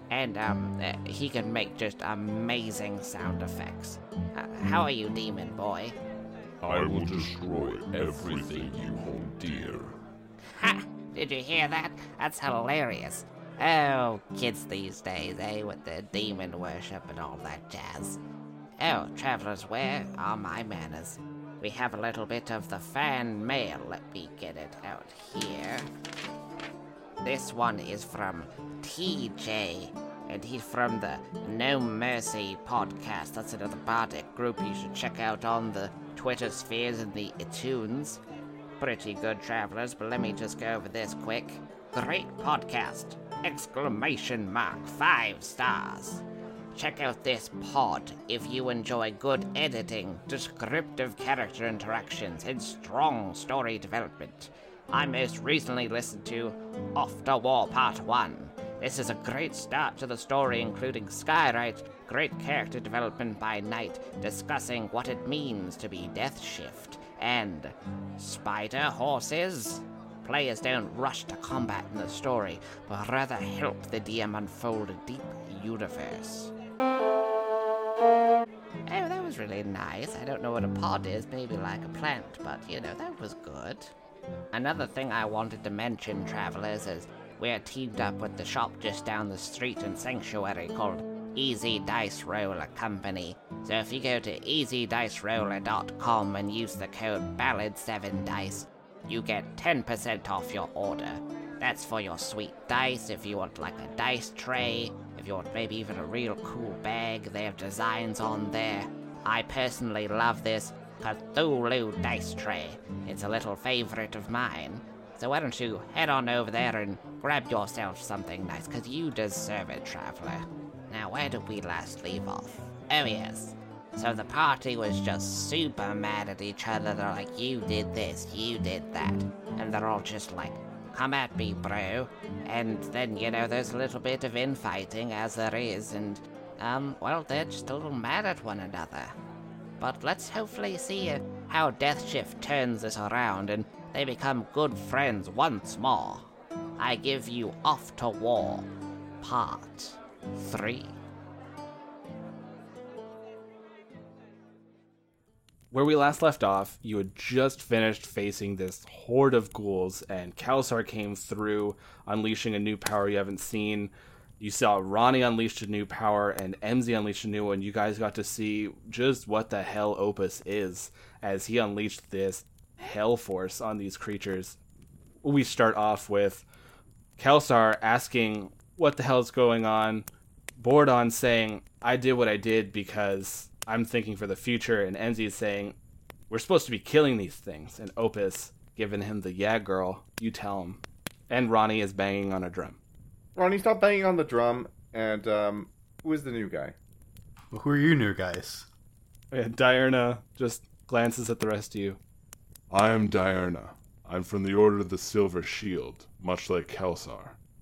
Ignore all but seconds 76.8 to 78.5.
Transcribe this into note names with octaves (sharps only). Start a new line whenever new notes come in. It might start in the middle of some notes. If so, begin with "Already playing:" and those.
Already playing: C4
A3
A#3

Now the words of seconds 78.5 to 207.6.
Oh, that was really nice. I don't know what a pod is, maybe like a plant, but you know, that was good. Another thing I wanted to mention, travelers, is we're teamed up with the shop just down the street in Sanctuary called Easy Dice Roller Company. So if you go to easydiceroller.com and use the code BALLAD7DICE, you get 10% off your order. That's for your sweet dice if you want like a dice tray, if you want maybe even a real cool bag, they have designs on there. I personally love this Cthulhu dice tray. It's a little favorite of mine. So why don't you head on over there and grab yourself something nice, because you deserve it, traveler. Now, where did we last leave off? Oh, yes. So the party was just super mad at each other. They're like, you did this, you did that. And they're all just like, come at me, bro. And then, you know, there's a little bit of infighting, as there is, and, um, well, they're just a little mad at one another. But let's hopefully see uh, how Death Shift turns this around and they become good friends once more. I give you Off to War, Part 3. Where we last left off, you had just finished facing this horde of ghouls, and Kelsar came through, unleashing a new power you haven't seen. You saw Ronnie unleashed a new power, and MZ unleashed a new one. You guys got to see just what the hell Opus is as he unleashed this hell force on these creatures. We start off with Kelsar asking what the hell's going on, Borodon saying, I did what I did because I'm thinking for the future, and Enzi is saying, We're supposed to be killing these things, and Opus giving him the yeah girl, you tell him. And Ronnie is banging on a drum. Ronnie, stop banging on the drum. And um, who is the new guy? Well, who are you new guys? And Diurna just glances at the rest of you. I am Diurna. I'm from the Order of the Silver Shield, much like Kelsar.